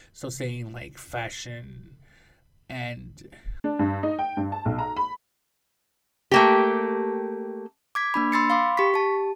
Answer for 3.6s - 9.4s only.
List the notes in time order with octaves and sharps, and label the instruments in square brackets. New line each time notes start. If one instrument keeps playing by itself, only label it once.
[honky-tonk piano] D4
G2
D#4
G5
G2
A5
B1
A#5
B5
[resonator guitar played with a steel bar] A3 A#3 G4
[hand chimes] D6 G#6 B6
A#3 D4 B5
B5 C6 E6 A6 C7 C#7
F5 B5 C6 D6
G4 C#6 B6
G4 A5